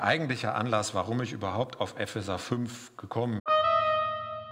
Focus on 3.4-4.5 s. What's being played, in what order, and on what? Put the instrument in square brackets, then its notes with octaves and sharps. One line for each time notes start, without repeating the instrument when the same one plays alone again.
[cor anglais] D#5 [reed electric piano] D#6
[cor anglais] E5
D#5